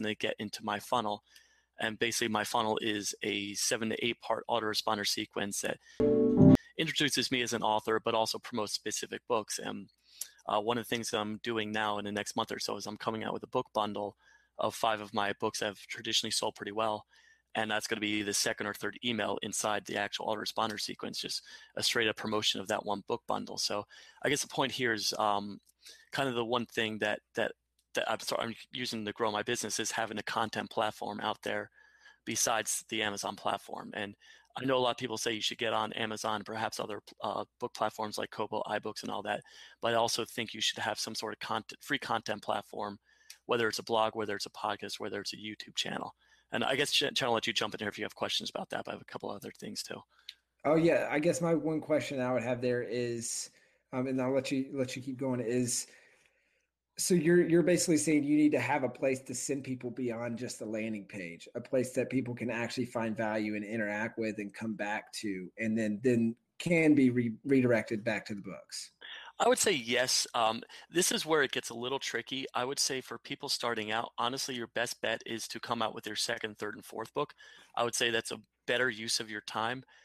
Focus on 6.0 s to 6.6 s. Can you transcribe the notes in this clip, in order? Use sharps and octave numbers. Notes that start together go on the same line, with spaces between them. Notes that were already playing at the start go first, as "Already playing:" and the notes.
Already playing: B2 A3 D4 A4
C3 E3 G3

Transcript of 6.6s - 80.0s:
introduces me as an author, but also promotes specific books. And uh, one of the things I'm doing now in the next month or so is I'm coming out with a book bundle of five of my books that have traditionally sold pretty well. And that's going to be the second or third email inside the actual autoresponder sequence, just a straight up promotion of that one book bundle. So I guess the point here is um, kind of the one thing that that that I'm, sorry, I'm using to grow my business is having a content platform out there besides the Amazon platform. And I know a lot of people say you should get on Amazon, perhaps other uh, book platforms like Kobo, iBooks, and all that. But I also think you should have some sort of content, free content platform, whether it's a blog, whether it's a podcast, whether it's a YouTube channel. And I guess Chen, I'll let you jump in here if you have questions about that. But I have a couple other things too. Oh yeah, I guess my one question I would have there is, um, and I'll let you let you keep going. Is so you're you're basically saying you need to have a place to send people beyond just the landing page, a place that people can actually find value and interact with and come back to, and then then can be re- redirected back to the books. I would say yes. Um, this is where it gets a little tricky. I would say for people starting out, honestly, your best bet is to come out with your second, third, and fourth book. I would say that's a better use of your time